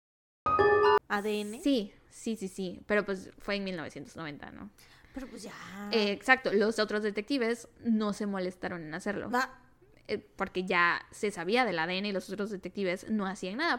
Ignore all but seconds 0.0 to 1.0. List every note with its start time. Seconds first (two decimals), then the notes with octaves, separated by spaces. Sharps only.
0.46 D#6
0.59 G#4 D6 A6
0.83 A5 B5 F#6